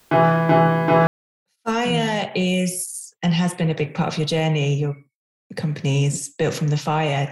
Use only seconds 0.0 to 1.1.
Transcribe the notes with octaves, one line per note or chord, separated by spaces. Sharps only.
E3
E3
E3